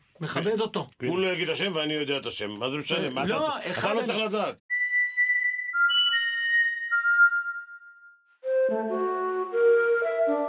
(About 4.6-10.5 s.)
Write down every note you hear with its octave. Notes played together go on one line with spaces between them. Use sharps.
B6
F6
F#7
A#6
F6
C5
A3
F#4
A#4
E5
D4